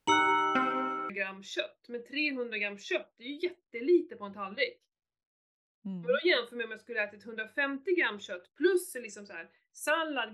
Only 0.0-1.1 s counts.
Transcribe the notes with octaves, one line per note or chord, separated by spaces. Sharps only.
D#4 G4 A#5 E6 F#6 C#7 F#7
C4 F6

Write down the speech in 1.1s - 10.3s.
gram kött. Men 300 gram kött, det är ju jättelite på en tallrik. Mm. Då jämför med om jag skulle ätit 150 gram kött plus liksom så här sallad,